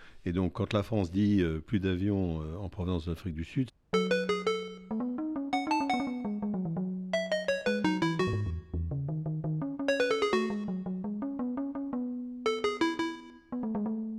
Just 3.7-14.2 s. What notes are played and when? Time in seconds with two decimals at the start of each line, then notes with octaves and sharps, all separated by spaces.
3.93 F#3 A4
4.11 B4
4.29 G#4
4.47 A4
4.91 A3
5.00 B3
5.18 D#4
5.36 C#4
5.53 C#4 F#5
5.67 D#4 A5
5.80 C#4
5.90 B3 F#5
6.00 C#4
6.07 B3
6.25 G#3
6.42 G#3
6.54 F#3
6.65 E3
6.77 F#3
7.13 E5
7.32 D#5
7.48 C#5
7.66 G#3 B4
7.84 F#3 D#4
8.02 E3 E4
8.19 F#3 F#4
8.27 A2
8.33 G#2
8.46 E2
8.74 E2
8.91 C#3
9.09 D#3
9.26 D#3
9.44 D#3
9.62 C#4
9.79 C#4
9.88 C#5
10.00 B4
10.11 A4
10.22 G#4
10.33 A3 F#4
10.50 G#3
10.68 F#3
10.86 F#3
11.04 G#3
11.22 C#4
11.39 B3
11.57 C#4
11.75 C#4
11.93 B3
12.46 A4
12.64 G#4
12.81 E4
12.99 E4
13.52 B3
13.63 A3
13.75 G#3
13.86 A3